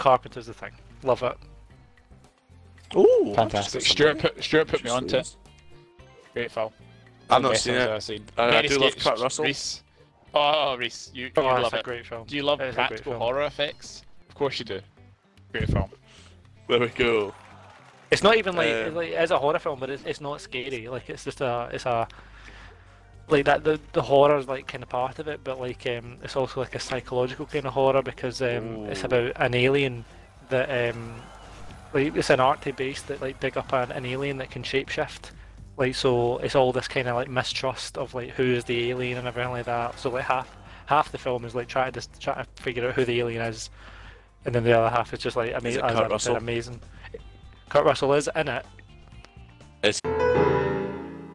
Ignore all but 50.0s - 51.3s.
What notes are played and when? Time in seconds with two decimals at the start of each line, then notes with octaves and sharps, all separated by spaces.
50.05 E1 A4
50.20 B4
50.34 E2 C#3 E3 G3 A4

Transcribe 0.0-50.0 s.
Carpenter's The Thing. Love it. Ooh, Fantastic. Stuart put Stuart put me onto it. Great film. I've One of the not seen films it. I've seen. I- I do love Escapes, Kurt Russell. Rhys. Oh, Rhys, you, you Oh, love it's a it. great film. Do you love It is a great practical horror effects? Of course you do. Great film. There we go. It's not even like, Um, it's like it's a horror film, but it's, it's not scary. Like it's just a it's a like that the the horror is like kind of part of it, but like um it's also like a psychological kind of horror because um it's about an alien that um like it's an art base that like dig up an, an alien that can shapeshift. Like so it's all this kind of like mistrust of like who is the alien and everything like that. So like half half the film is like trying to just try to figure out who the alien is, and then the other half is just like Is amazing. it Kurt said, Russell? amazing. Kurt Russell is in it. Is